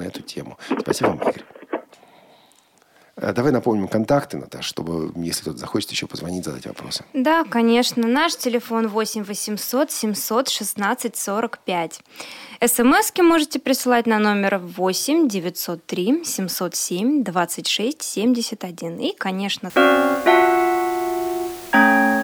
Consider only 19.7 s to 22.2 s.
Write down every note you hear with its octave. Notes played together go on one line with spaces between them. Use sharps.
C4 C#4 F#4 D5 F5 F6
F4 F#4 E5 F#5 A5
A3 C#4 C#5 G5 A#5 G#6